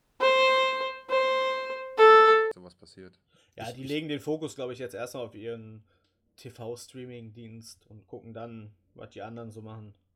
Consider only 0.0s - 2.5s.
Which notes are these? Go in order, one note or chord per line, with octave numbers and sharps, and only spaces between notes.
C5
C5
A4